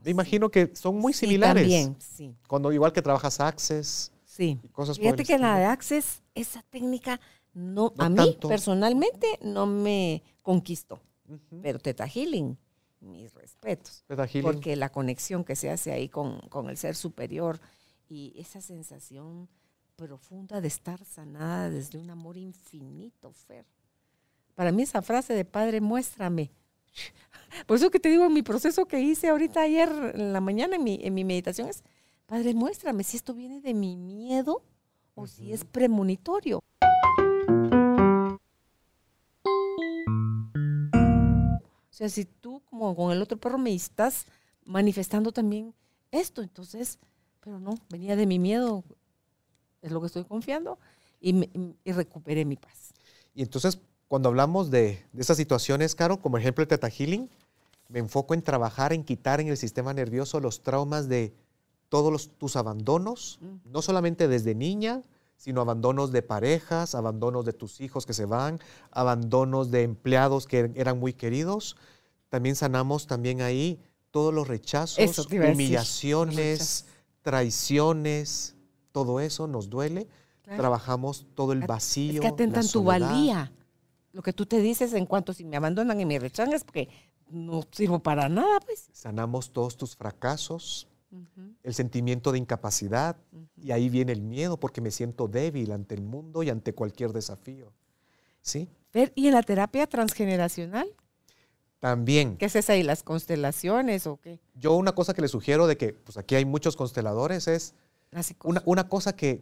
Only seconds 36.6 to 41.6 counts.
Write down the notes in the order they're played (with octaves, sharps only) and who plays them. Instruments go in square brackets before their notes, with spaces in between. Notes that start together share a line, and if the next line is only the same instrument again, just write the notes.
[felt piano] F#5
C6
G4
A#2
B3
G3
[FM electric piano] G4 C6
E4 B6
A2
D3
B1 G2 B2 E3 A#3 F5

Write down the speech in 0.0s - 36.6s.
Me imagino que son muy similares. también, sí. Cuando igual que trabajas Access. Sí. cosas Fíjate que la de Access, esa técnica, no, a mí personalmente no me conquistó. Pero Teta Healing, mis respetos. Teta Healing. Porque la conexión que se hace ahí con, con el ser superior y esa sensación profunda de estar sanada desde un amor infinito, Fer. Para mí esa frase de Padre, muéstrame. Por eso que te digo, mi proceso que hice ahorita ayer en la mañana, en mi, en mi meditación, es, Padre, muéstrame si esto viene de mi miedo o si es premonitorio.